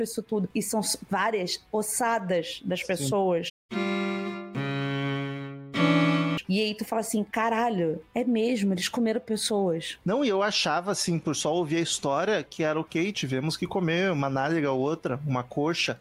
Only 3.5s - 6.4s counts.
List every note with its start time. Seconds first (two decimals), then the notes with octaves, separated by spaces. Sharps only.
3.72 G3 F4
4.54 C#3
5.74 E3 C#4 D4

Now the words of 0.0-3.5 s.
isso tudo? E são várias ossadas das pessoas.